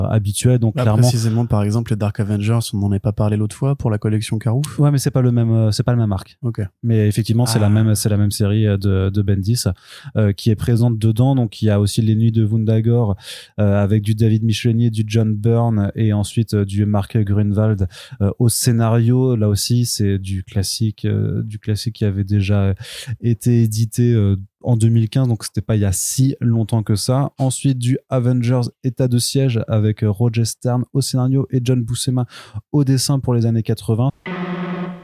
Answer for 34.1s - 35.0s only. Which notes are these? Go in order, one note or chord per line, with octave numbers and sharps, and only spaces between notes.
F3 F#3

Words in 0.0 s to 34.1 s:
habitués donc bah, clairement. Précisément, par exemple, les Dark Avengers, on n'en est pas parlé l'autre fois pour la collection Carouf. Ouais, mais c'est pas le même, euh, c'est pas le même arc. Ok. Mais effectivement, c'est la ah. même, c'est la même série euh, de, de Bendis euh, qui est présente dedans. Donc il y a aussi les Nuits de Wundagore euh, avec du David Michelinier, du John Byrne et ensuite du Mark Grunwald au scénario. Là aussi, c'est du classique, du classique qui avait déjà été édité en 2015, donc c'était pas il y a si longtemps que ça. Ensuite, du Avengers État de siège avec euh, Roger Stern au scénario et John Buscema au dessin pour les années 80.